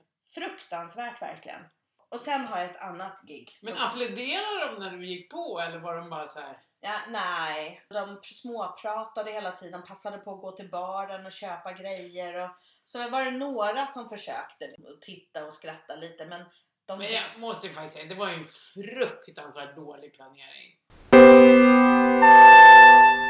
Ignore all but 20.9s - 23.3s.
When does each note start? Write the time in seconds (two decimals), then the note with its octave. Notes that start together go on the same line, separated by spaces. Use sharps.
21.13 B3 G4 C5
22.23 A5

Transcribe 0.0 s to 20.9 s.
Fruktansvärt verkligen. Och sen har jag ett annat gig. Men som- applåderade de när du gick på eller var de bara så här? ja, nej, de småpratade hela tiden, passade på att gå till baren och köpa grejer. Och, så var det några som försökte titta och skratta lite men de... Men jag måste ju faktiskt säga, det var ju en fruktansvärt dålig planering.